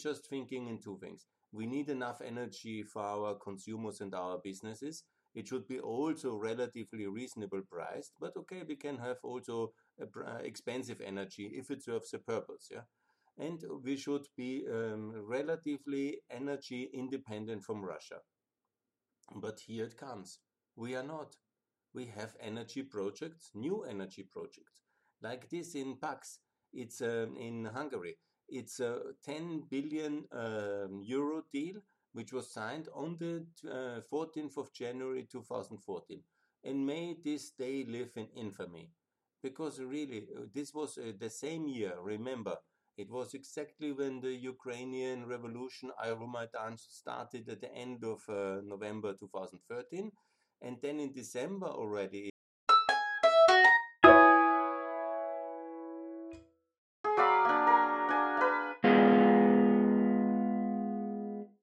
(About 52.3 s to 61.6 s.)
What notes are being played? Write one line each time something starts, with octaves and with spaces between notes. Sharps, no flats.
E6
G#5
E5
F#4
A#5
E4 B4 C#5 G#5 D#6
G#4
F#3 D5 F5 B5
A#3 D4
A#4
D4 G#5
B4 F5
G#3 B3 F4